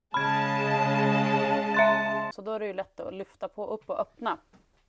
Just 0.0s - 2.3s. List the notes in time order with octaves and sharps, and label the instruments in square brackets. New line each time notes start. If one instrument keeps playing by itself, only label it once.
[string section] C#3 G#3 A5 [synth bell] B5 G#6
[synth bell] E5 C6 A6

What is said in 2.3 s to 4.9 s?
Så då är det ju lätt att lyfta på, upp och öppna.